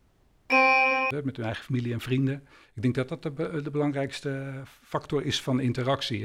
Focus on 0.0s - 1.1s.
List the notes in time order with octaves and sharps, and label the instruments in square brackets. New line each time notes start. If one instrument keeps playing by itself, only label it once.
[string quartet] C4 [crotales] D7 D#7